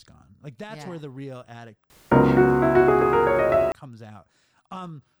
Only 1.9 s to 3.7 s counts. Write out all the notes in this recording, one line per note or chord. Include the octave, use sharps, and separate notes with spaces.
C#2 C#3 F#3 B3 D#4 A#4
F#4
E4
F#4
G#4
G#4
A#4
C#5
D#5
E5